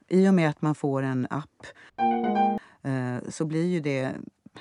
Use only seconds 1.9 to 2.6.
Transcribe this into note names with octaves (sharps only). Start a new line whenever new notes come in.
A#2 G5
F#5
G#3 F#5
G5